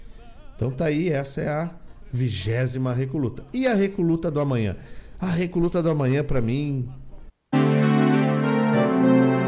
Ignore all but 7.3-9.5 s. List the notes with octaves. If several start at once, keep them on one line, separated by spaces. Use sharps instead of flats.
D3 A3 C4 G4
F#4
D3 A3 C4 G4
A#4
C3 F#3 A3 C4 D5
C5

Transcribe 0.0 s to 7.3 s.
Então tá aí, essa é a vigésima recoluta. E a recoluta do amanhã? A recoluta do amanhã, para mim,